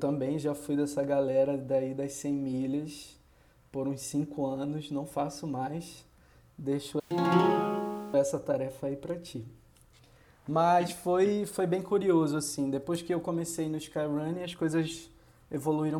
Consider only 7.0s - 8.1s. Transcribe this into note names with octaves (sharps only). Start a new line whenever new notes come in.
F3
C#4
F3
F#3
G#3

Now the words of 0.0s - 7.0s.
também já fui dessa galera daí das 100 milhas por uns 5 anos, não faço mais deixo